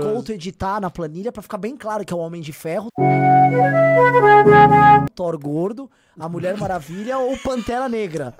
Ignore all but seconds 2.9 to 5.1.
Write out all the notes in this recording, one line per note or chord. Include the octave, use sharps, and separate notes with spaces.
C#3 F#3 E4 F#5
B4
C#5
E5
B4
B4
G#4
E2 C#3 G#3 C#4 G#4
G#4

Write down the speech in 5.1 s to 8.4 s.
Thor Gordo, a Mulher Maravilha ou Pantera Negra.